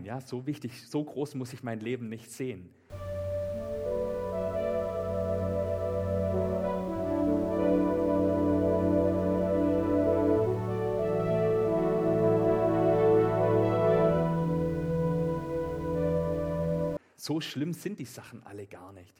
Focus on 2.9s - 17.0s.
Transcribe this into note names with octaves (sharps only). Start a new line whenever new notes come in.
F#2 D5
F#2
A3
F#3 B4
B4
F#3
E5
F#2
D5
F#2
F#2
F#2
F#2
F#2
F#3
F#3 B4
E4
F#2
D4
E4
A3
D5
F#3 B4
F#2
F#2
F#2
F#2
A3
F#3 E5
E5
F#3 D5
F#3 A4
A2 A4
F#4
A4
A2 D5
E3 E5
E5
A3 D5
A2
E4
F#4
A2
A2 E4
E4
A3
F#4
A3 F#4
A4
A3 F#4
B4
A2
E5
E3
D5
E2 B4
D3
E2
D3
D3
D3
B4
D3 D5
D3
D5
E2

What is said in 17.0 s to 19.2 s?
So schlimm sind die Sachen alle gar nicht.